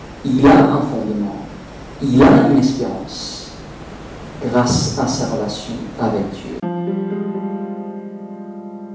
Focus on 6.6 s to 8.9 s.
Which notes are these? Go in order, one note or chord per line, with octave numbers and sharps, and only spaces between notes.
F3
G3
G#3
G3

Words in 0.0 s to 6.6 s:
il a un fondement, il a une espérance grâce à sa relation avec Dieu.